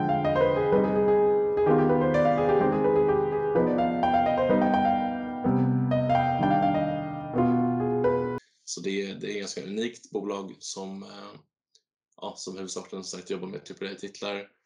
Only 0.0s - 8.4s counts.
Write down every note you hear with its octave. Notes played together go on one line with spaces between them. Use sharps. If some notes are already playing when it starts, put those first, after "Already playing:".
Already playing: D3 F3 G#3 G5
F5
D#5
C5
B4
G#4
G3 C4 D#4 B4
G#4
G#4
G#4
G#4
D#3 B3 F4 G4
G4
B4
C5
D5
F5
G#4
G4
D#3 G#3 C4 G4
G#4
B4
G#4
G4
G#4
F3 B3 D#4 B4
D5
F5
G5
F5
D#5
C5
G3 B3 D#4 B4
G5
G5
F5
C3 G3 B3
D#5
F5
G5
D#3 G3 D4 G5
F5
F5
D#5
B2 B3 F4
G#4
B4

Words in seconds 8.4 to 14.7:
Så det är, det är ett ganska unikt bolag som, eh, ja, som huvudsakligen sagt jobbar med AAA-titlar